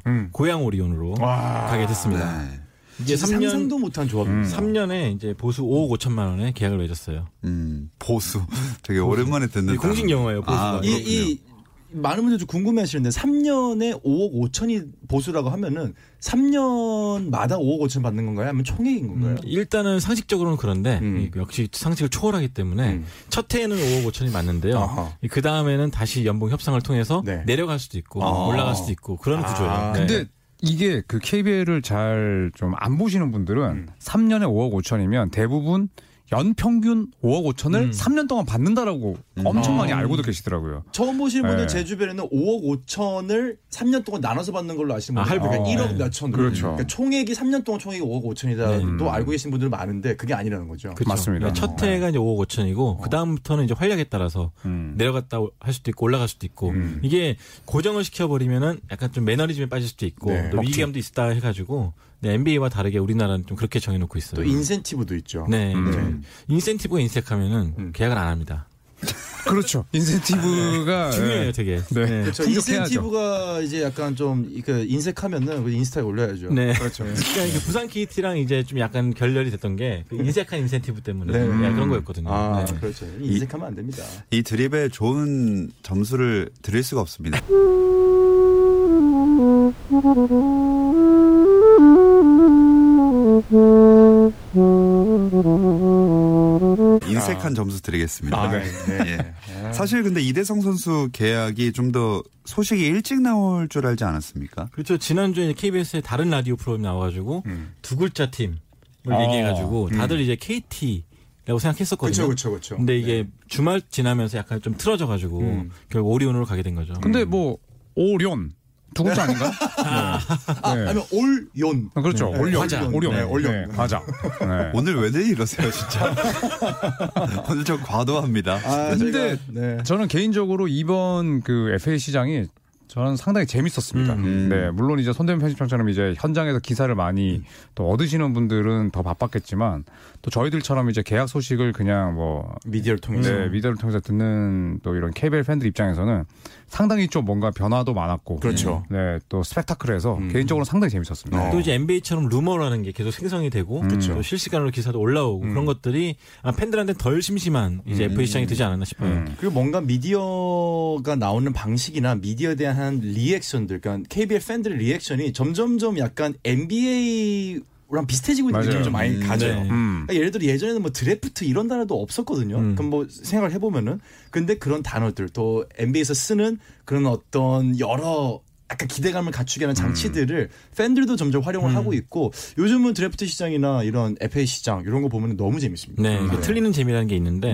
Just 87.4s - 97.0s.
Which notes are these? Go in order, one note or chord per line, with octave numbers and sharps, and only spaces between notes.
G4
F#4
E4
D4
C#4
D4
B3
C#4
C#4
B3
B3
C#4
E4
G4
A4
D4
F#4
D4
E4
D4
C#4
B3
A3
A3
F#3
A3
G3
F#3
E3
G3
F#3
E3
F#3
E3
F#3
A3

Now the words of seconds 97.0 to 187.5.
인색한 점수 드리겠습니다. 아, 네. 예. 사실 근데 이대성 선수 계약이 좀 더 소식이 일찍 나올 줄 알지 않았습니까? 그렇죠. 지난주에 KBS의 다른 라디오 프로그램 나와가지고 음. 두 글자 팀 을 어. 얘기해가지고 다들 이제 KT라고 생각했었거든요. 그렇죠, 그렇죠, 그렇죠. 근데 이게 주말 지나면서 약간 좀 틀어져가지고 음. 결국 오리온으로 가게 된 거죠. 근데 뭐 오련 두 글자 아닌가? 아, 네. 아니면 올연. 그렇죠. 네. 올련. 과자. 오련. 네, 올련. 네, 과자. 네. 오늘 왜들 이러세요, 진짜? 오늘 좀 과도합니다. 아, 근데 네. 저는 개인적으로 이번 그 FA 시장이 저는 상당히 재밌었습니다. 음. 네, 물론 이제 손대문 편집장처럼 이제 현장에서 기사를 많이 또 얻으시는 분들은 더 바빴겠지만 또 저희들처럼 이제 계약 소식을 그냥 뭐 미디어를 통해서. 네, 미디어를 통해서 듣는 또 이런 KBL 팬들 입장에서는 상당히 좀 뭔가 변화도 많았고 그렇죠. 네, 또 스펙타클해서 음. 개인적으로 상당히 재밌었습니다. 어. 또 이제 NBA처럼 루머라는 게 계속 생성이 되고 그쵸. 또 실시간으로 기사도 올라오고 그런 것들이 아, 팬들한테 덜 심심한 이제 FA 시장이 되지 않았나 싶어요. 음. 그리고 뭔가 미디어가 나오는 방식이나 미디어에 대한 리액션들, 그러니까 KBL 팬들의 리액션이 점점점 약간 NBA 랑 비슷해지고 있는 맞아요. 느낌이 좀 많이 음, 가져요. 네. 음. 그러니까 예를 들어 예전에는 뭐 드래프트 이런 단어도 없었거든요. 음. 그럼 뭐 생각을 해보면은 근데 그런 단어들 또 NBA에서 쓰는 그런 어떤 여러 약간 기대감을 갖추게 하는 장치들을 팬들도 점점 활용을 하고 있고 요즘은 드래프트 시장이나 이런 FA 시장 이런 거 보면 너무 재밌습니다. 네, 이게 틀리는 재미라는 게 있는데.